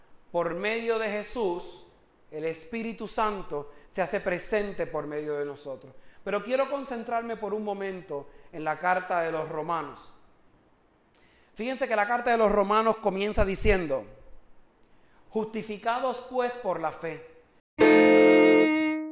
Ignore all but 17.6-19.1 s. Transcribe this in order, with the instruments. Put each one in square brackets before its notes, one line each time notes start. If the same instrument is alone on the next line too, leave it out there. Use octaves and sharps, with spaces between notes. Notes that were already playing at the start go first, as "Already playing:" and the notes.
[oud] F3 A3 [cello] D#4